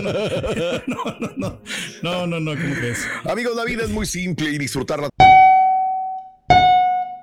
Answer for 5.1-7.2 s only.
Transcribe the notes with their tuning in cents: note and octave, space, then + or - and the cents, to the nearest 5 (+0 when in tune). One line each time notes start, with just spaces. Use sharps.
F#5 +35
F#5 -20